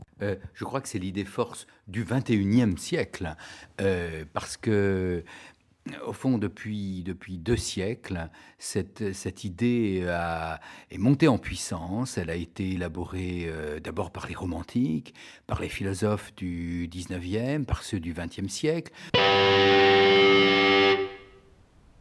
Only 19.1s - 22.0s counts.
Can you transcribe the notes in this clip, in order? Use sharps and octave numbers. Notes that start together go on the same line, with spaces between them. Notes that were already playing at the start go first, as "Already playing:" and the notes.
G4 B4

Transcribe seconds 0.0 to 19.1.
Euh, Je crois que c'est l'idée force du XXIe siècle, euh, parce que au fond, depuis, depuis deux siècles, cette, cette idée est montée en puissance. Elle a été élaborée euh, d'abord par les romantiques, par les philosophes du 19e, par ceux du 20e siècle,